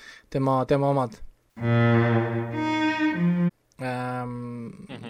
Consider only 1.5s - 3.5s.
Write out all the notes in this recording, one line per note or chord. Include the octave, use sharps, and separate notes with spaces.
A#2
D#4
F3